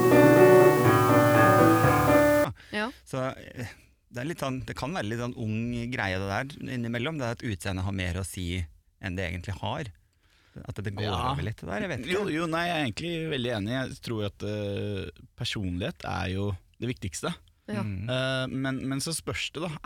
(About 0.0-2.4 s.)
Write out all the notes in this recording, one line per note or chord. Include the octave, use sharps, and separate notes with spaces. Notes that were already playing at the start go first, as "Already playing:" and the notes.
Already playing: B2 E3 F#3 F#4
B2 D4
D3
F#3 F#4
F#3
D3 F#4
B2
A2
B2 D4
A2
F#3
E3 B3
D2
D4